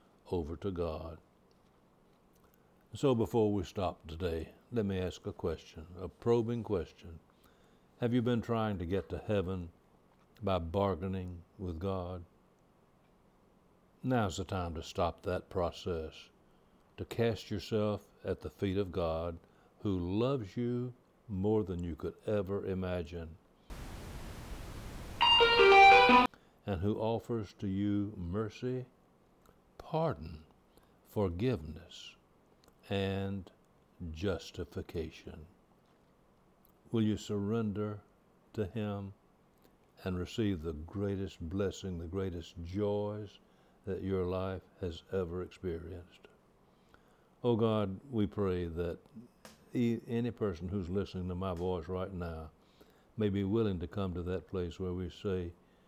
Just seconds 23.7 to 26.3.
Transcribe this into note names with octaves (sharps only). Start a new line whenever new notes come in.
A#5
A#4
G4
G5
B4
B3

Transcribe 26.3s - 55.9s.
and who offers to you mercy, pardon, forgiveness, and justification. Will you surrender to Him? And receive the greatest blessing, the greatest joys that your life has ever experienced. Oh God, we pray that any person who's listening to my voice right now may be willing to come to that place where we say,